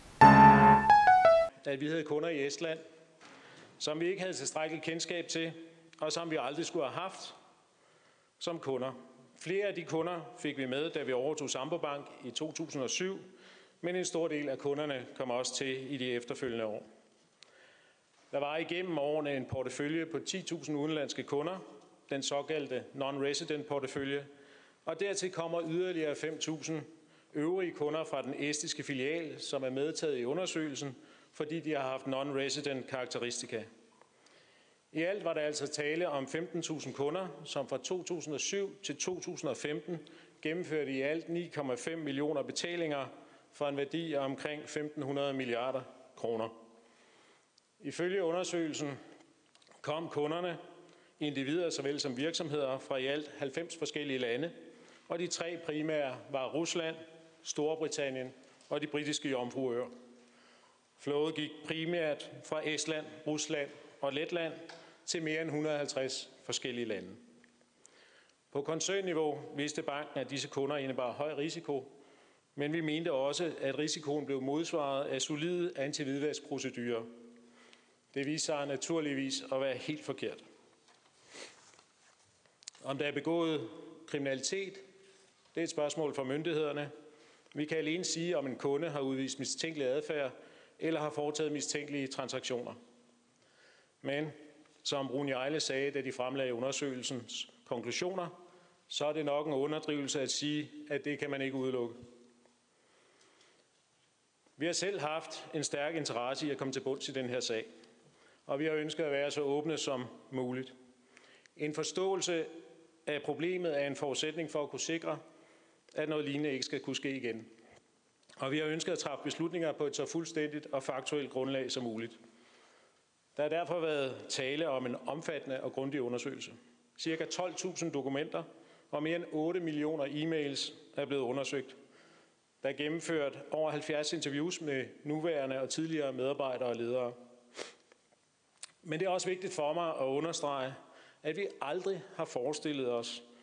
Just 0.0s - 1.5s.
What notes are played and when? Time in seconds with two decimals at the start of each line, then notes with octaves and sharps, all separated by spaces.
0.21 D2 C#3 G#3 A5
0.90 G#5
1.07 F#5
1.25 E5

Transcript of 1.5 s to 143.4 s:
at vi havde kunder i Estland, som vi ikke havde tilstrækkeligt kendskab til, og som vi aldrig skulle have haft som kunder. Flere af de kunder fik vi med, da vi overtog Sambo Bank i 2007, men en stor del af kunderne kom også til i de efterfølgende år. Der var igennem årene en portefølje på 10.000 udenlandske kunder, den såkaldte non-resident portefølje, og dertil kommer yderligere 5.000 øvrige kunder fra den estiske filial, som er medtaget i undersøgelsen, fordi de har haft non-resident karakteristika. I alt var der altså tale om 15.000 kunder, som fra 2007 til 2015 gennemførte i alt 9,5 millioner betalinger for en værdi af omkring 1.500 milliarder kroner. Ifølge undersøgelsen kom kunderne, individer såvel som virksomheder, fra i alt 90 forskellige lande, og de tre primære var Rusland, Storbritannien og de britiske jomfruøer. Flådet gik primært fra Estland, Rusland og Letland til mere end 150 forskellige lande. På koncernniveau vidste banken, at disse kunder indebar høj risiko, men vi mente også, at risikoen blev modsvaret af solide antividvaskprocedurer. Det viste sig naturligvis at være helt forkert. Om der er begået kriminalitet, det er et spørgsmål for myndighederne. Vi kan alene sige, om en kunde har udvist mistænkelig adfærd eller har foretaget mistænkelige transaktioner. Men som Rune Ejle sagde, da de fremlagde undersøgelsens konklusioner, så er det nok en underdrivelse at sige, at det kan man ikke udelukke. Vi har selv haft en stærk interesse i at komme til bunds i den her sag, og vi har ønsket at være så åbne som muligt. En forståelse af problemet er en forudsætning for at kunne sikre, at noget lignende ikke skal kunne ske igen. Og vi har ønsket at træffe beslutninger på et så fuldstændigt og faktuelt grundlag som muligt. Der har derfor været tale om en omfattende og grundig undersøgelse. Cirka 12.000 dokumenter og mere end 8 millioner e-mails er blevet undersøgt. Der er gennemført over 70 interviews med nuværende og tidligere medarbejdere og ledere. Men det er også vigtigt for mig at understrege, at vi aldrig har forestillet os,